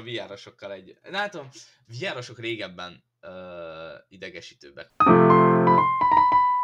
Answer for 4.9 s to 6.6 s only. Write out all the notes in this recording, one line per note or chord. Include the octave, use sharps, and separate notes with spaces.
D#6
C3 F3 A3 D6
C6
B5
C6
B5
A#5
B5
B5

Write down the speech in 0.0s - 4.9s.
VR-osokkal egy... Látom, VR-osok régebben uh, idegesítőbbek